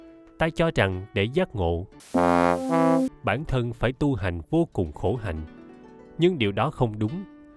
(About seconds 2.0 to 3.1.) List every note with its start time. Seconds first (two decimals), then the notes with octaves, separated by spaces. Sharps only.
2.15 F2 C4
2.70 E3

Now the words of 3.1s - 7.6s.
bản thân phải tu hành vô cùng khổ hạnh. Nhưng điều đó không đúng.